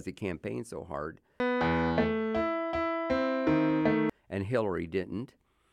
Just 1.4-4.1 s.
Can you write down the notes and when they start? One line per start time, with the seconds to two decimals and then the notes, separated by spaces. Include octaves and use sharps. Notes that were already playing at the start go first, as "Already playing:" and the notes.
Already playing: B3
1.61 E2
1.98 A3
2.35 E4
2.73 E4
3.10 C4
3.47 D#3
3.85 A3